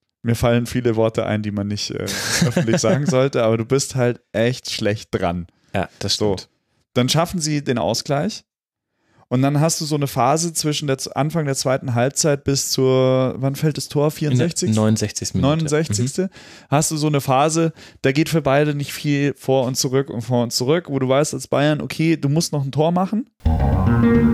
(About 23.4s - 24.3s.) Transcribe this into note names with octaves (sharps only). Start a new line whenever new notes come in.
D#2
C2
F#2
A#2
A#3
D2